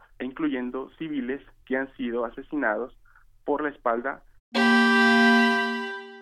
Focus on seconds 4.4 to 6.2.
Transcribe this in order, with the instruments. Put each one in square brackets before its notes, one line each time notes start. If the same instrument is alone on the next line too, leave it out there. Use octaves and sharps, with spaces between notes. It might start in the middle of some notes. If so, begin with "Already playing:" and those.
[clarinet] A#3 [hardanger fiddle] G4 B5